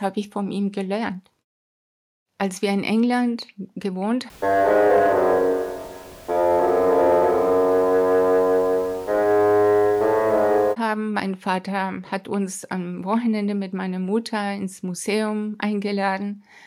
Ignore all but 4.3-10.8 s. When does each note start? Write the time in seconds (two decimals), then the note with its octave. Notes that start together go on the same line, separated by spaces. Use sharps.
4.42 G2
4.65 G#2
4.89 G2
5.12 F#2
6.28 F2
6.59 F#2
6.89 F2
7.22 F#2
9.07 G#2
10.00 A2
10.31 G#2